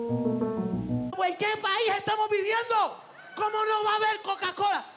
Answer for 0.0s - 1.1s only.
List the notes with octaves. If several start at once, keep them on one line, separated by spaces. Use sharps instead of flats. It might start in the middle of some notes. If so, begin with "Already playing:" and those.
Already playing: A#3
B2
A3
A3
F#3
B1
B2